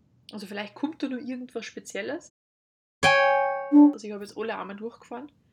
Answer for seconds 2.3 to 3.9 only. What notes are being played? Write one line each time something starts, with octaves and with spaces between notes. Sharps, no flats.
C#5 G5 G#5
D4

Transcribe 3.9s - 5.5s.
Also ich habe jetzt alle einmal durchgefahren